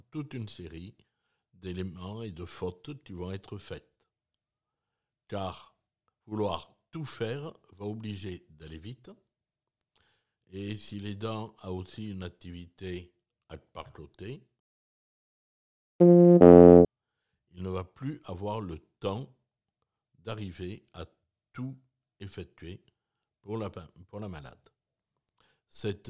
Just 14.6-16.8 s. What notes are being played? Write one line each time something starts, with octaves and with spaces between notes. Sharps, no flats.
F3
F2